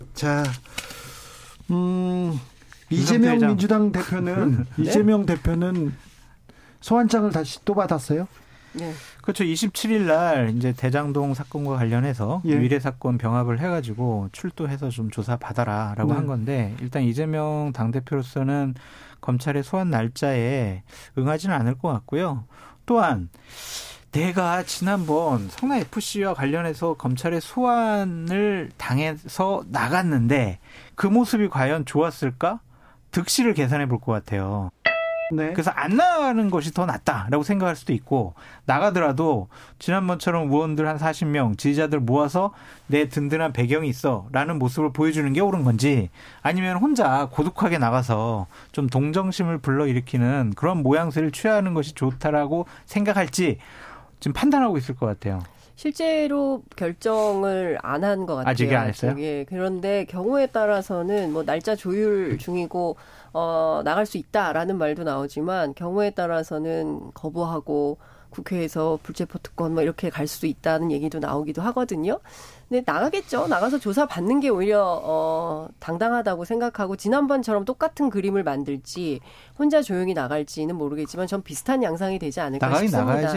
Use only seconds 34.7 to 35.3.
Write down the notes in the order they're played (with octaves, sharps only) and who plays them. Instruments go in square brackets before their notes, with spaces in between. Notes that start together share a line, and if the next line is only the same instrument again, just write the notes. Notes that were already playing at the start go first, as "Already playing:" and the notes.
[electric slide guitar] E5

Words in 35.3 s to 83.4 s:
네. 그래서 안 나가는 것이 더 낫다라고 생각할 수도 있고 나가더라도 지난번처럼 의원들 한 40명 지지자들 모아서 내 든든한 배경이 있어라는 모습을 보여주는 게 옳은 건지 아니면 혼자 고독하게 나가서 좀 동정심을 불러일으키는 그런 모양새를 취하는 것이 좋다라고 생각할지 지금 판단하고 있을 것 같아요. 실제로 결정을 안 한 것 같아요. 아직이 안 했어요? 예. 그런데 경우에 따라서는 뭐 날짜 조율 중이고 어 나갈 수 있다라는 말도 나오지만 경우에 따라서는 거부하고 국회에서 불체포 특권 뭐 이렇게 갈 수도 있다는 얘기도 나오기도 하거든요. 근데 나가겠죠. 나가서 조사 받는 게 오히려 어 당당하다고 생각하고 지난번처럼 똑같은 그림을 만들지 혼자 조용히 나갈지는 모르겠지만 전 비슷한 양상이 되지 않을까 나가긴 싶습니다.